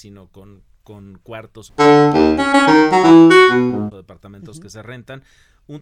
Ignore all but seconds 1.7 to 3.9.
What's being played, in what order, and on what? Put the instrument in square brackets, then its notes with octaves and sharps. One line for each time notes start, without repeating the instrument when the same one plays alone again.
[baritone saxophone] D3
D#2
C#4
C#4
D#3
F#3
E3
F#4
B2
G#2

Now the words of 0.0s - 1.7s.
sino con con cuartos